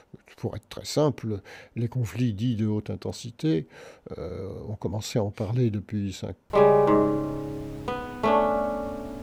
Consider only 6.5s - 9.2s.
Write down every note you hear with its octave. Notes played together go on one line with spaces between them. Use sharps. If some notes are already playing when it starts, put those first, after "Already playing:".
C#3 G3 G#3
G#2
B3
A3 C#4 D4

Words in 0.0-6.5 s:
pour être très simple, les conflits dits de haute intensité, ont commencé à en parler depuis 5